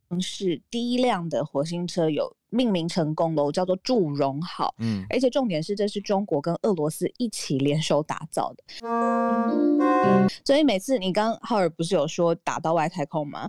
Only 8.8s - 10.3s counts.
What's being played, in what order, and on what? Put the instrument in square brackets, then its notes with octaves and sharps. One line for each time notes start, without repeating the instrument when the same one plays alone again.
[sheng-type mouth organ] A#3
[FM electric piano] C5
A3
D4 D#4 F4
[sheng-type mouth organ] F#4 C5
[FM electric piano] C3 G3 D#4